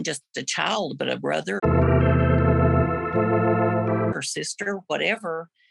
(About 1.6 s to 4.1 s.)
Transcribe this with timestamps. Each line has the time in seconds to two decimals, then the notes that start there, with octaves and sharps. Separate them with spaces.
1.63 E2 C3 E3 A3 F4 A4
1.82 G4 A#4
2.00 A4 C5
2.19 A4 C5
2.38 F4 A4
3.13 A2 F3 A3
3.87 E4 G4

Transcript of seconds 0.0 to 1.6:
just a child, but a brother